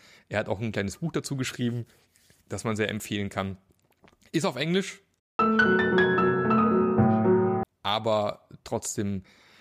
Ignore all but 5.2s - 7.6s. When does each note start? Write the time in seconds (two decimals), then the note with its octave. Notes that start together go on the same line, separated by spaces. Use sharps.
5.39 A3 E6
5.59 F#6
5.65 F#3
5.79 A6
5.92 F#3
5.98 G#6
6.18 F#3 E6
6.45 A3
6.50 E6
6.58 D#6
6.71 F#3
6.98 A2
7.25 F#3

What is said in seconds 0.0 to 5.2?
Er hat auch ein kleines Buch dazu geschrieben, das man sehr empfehlen kann. Ist auf Englisch,